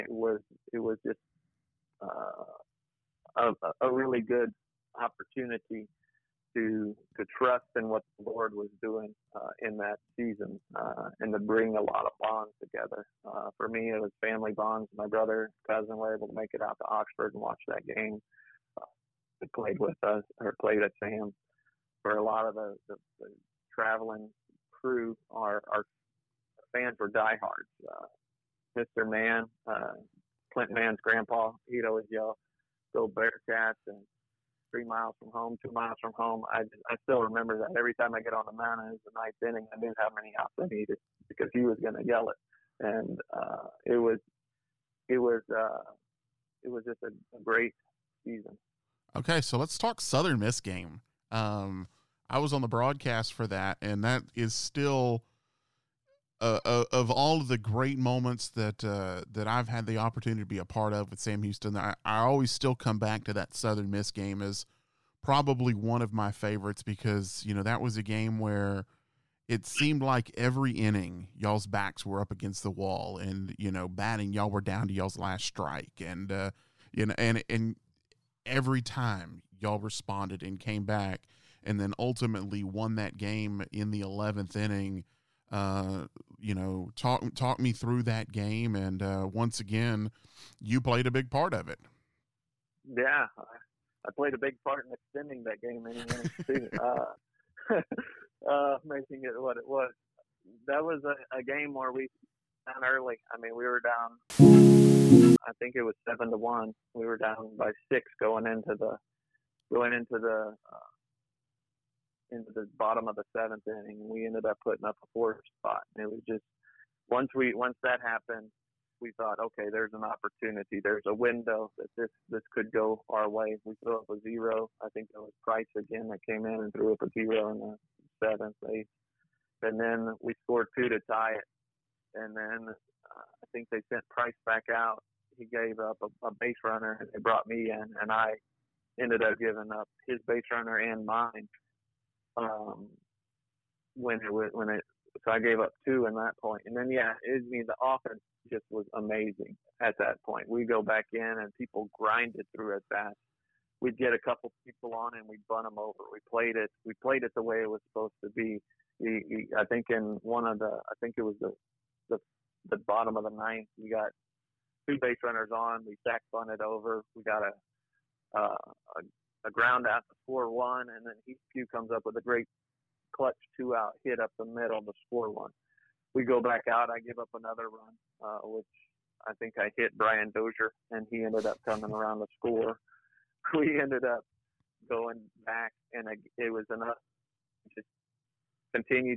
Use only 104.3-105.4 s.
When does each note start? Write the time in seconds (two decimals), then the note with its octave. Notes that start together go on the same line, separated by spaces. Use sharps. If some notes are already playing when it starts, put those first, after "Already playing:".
104.39 C#3 F3 G#3
105.10 C3 F3 A#3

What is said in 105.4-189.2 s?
I think it was seven to one. We were down by six going into the going into the uh, into the bottom of the seventh inning. We ended up putting up a fourth spot. It was just once we once that happened, we thought, okay, there's an opportunity. There's a window that this this could go our way. We threw up a zero. I think it was Price again that came in and threw up a zero in the seventh, eighth, and then we scored two to tie it. And then uh, I think they sent Price back out. He gave up a, a base runner, they brought me in, and I ended up giving up his base runner and mine um, when it was when it. So I gave up two in that point, and then yeah, it, I mean the offense just was amazing at that point. We go back in and people grinded through at fast. We'd get a couple people on and we'd bun them over. We played it. We played it the way it was supposed to be. He, he, I think in one of the, I think it was the, the, the bottom of the ninth, we got two base runners on. We sack bunted over. We got a, uh, a a ground out to score one, and then Eastview comes up with a great clutch two out hit up the middle to score one. We go back out. I give up another run, uh, which I think I hit Brian Dozier, and he ended up coming around the score. We ended up going back, and it was enough to continue